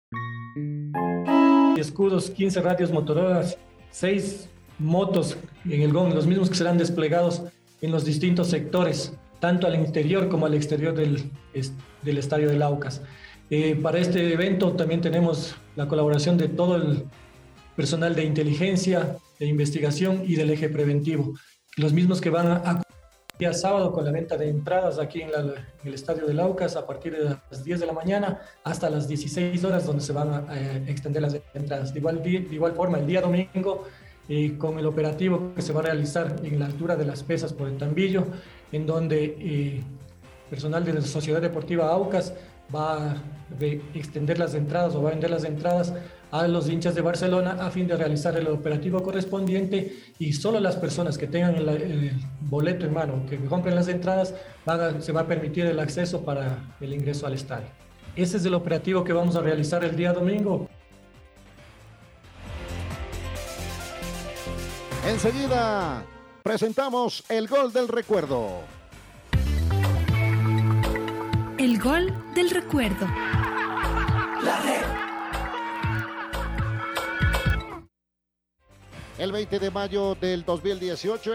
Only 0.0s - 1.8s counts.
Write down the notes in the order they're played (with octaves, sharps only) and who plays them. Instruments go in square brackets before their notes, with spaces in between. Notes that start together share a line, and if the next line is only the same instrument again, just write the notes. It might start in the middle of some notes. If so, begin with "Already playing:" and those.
[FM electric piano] A#2 C#6 A#6
D3
[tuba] F2 [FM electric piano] G#5 A5 C6
[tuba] C#4 [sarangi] E4 [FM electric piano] D#5 G#5 A#5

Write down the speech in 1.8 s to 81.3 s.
y escudos, 15 radios motoras, 6 motos en el GON, los mismos que serán desplegados en los distintos sectores, tanto al interior como al exterior del, del estadio de Laucas. Eh, para este evento también tenemos la colaboración de todo el personal de inteligencia, de investigación y del eje preventivo. Los mismos que van a día sábado con la venta de entradas aquí en, el estadio de Laucas a partir de las 10 de la mañana hasta las 16 horas donde se van a, extender las entradas. De igual, de igual forma, el día domingo eh, con el operativo que se va a realizar en la altura de las pesas por el Tambillo, en donde eh, personal de la Sociedad Deportiva Aucas va a extender las entradas o va a vender las entradas a los hinchas de Barcelona a fin de realizar el operativo correspondiente y solo las personas que tengan el, boleto en mano, que compren las entradas, se va a permitir el acceso para el ingreso al estadio. Ese es el operativo que vamos a realizar el día domingo. Enseguida presentamos el gol del recuerdo. El gol del recuerdo. La red. El 20 de mayo del 2018,